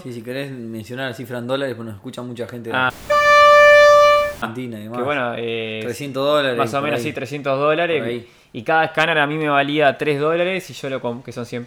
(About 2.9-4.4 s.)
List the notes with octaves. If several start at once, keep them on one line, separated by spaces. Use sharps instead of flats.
D5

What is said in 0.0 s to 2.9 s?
Sí, si querés mencionar la cifra en dólares, pues nos escucha mucha gente de ah,